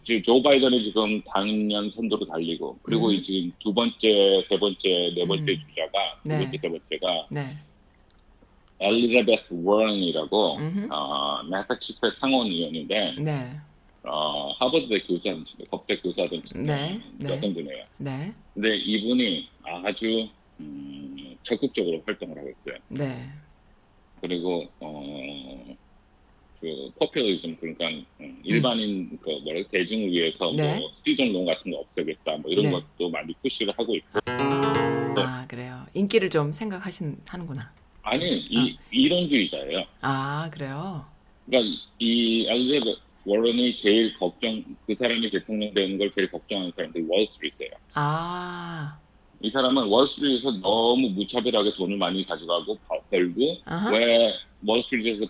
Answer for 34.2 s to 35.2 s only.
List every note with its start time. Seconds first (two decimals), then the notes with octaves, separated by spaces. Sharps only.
34.27 B2
34.39 C#3
34.51 E3
34.63 A3
34.74 A#2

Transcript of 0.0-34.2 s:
지금 조 바이든이 지금 당년 선두로 달리고 그리고 음. 이 지금 두 번째, 세 번째, 네 번째 음. 주자가 두 네. 번째, 세 번째가 네. 엘리자베스 워런이라고. 어, 매사추세츠 상원 의원인데 네. 어, 하버드대 교수하던 친구, 법대 교수하던 친구 네, 네. 여성분이에요. 네. 근데 이분이 아주 음, 적극적으로 활동을 하고 있어요. 네. 그리고 어, 그 포퓰리즘 그러니까 음, 일반인 그 뭐라 대중을 위해서 네. 뭐 스티전 론 같은 거 없애겠다 뭐 이런 네. 것도 많이 푸시를 하고 있고